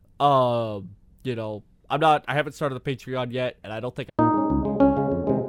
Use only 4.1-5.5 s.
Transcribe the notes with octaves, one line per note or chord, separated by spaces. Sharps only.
A#2 D#4
G#3 C#4
C#2
C#3 G#3
C#2 C#4
C#3 G#3
F2
C3 D#3 G#3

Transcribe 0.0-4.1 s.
um, you know, I'm not, I haven't started the Patreon yet, and I don't think